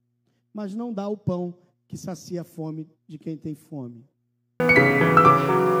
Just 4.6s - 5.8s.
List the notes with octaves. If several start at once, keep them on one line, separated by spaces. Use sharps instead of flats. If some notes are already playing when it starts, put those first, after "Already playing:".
Already playing: E3 B3
C#7
C#3 B6
E3
E6
C#3 D6
F#3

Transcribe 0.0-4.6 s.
mas não dá o pão que sacia a fome de quem tem fome.